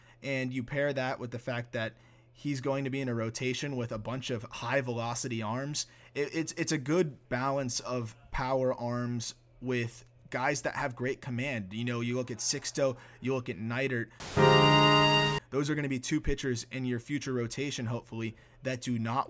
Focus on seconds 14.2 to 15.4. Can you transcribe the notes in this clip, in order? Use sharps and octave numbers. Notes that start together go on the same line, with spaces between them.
D3 F3 G#3 G4 A#5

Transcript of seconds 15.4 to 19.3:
Those are going to be two pitchers in your future rotation, hopefully, that do not